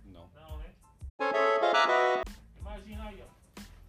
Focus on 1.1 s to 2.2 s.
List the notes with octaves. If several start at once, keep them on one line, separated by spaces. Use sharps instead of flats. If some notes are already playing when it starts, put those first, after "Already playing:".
C#4 A4 C5 C#5 G#5
G#4 A4 C#5 E5
F4 G#4 C5 D#5 F5
E5 G#5 A#5 D6 E6 F#6
F#4 B4 D#5 E5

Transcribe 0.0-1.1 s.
Não. Não, né?